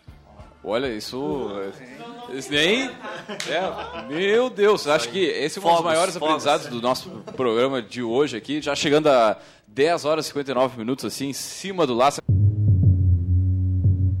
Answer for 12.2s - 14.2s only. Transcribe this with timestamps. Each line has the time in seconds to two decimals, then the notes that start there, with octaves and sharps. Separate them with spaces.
12.29 F#2
12.39 G#2
12.68 F#2
12.83 G#2
12.88 F#2
13.07 F2
13.26 F#2
13.84 F#2